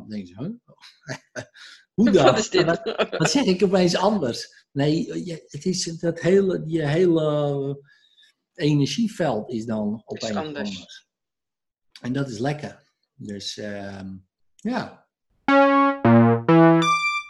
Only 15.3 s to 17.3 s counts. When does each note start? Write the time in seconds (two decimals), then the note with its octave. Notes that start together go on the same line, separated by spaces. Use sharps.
15.48 C#4
16.04 A#2
16.48 E3
16.82 D6